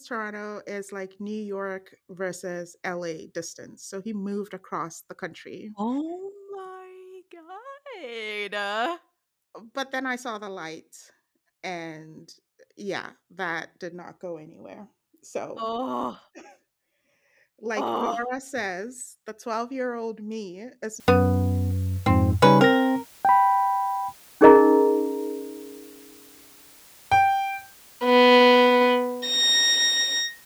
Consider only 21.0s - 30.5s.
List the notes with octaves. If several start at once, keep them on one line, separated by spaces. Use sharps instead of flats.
F#2 B3
F2 G#2 C4
C#3 G3 C#4 D#4 B4
C4 A#4 A#6
G5 B5
C#4 D#4 G#4 A#4 D#5 A#5
G5
B3
A#6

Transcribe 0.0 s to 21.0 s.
Toronto is like New York versus LA distance. So he moved across the country. Oh my god. But then I saw the light, and yeah, that did not go anywhere. So, Oh. like Oh. Nora says, the 12 year old me is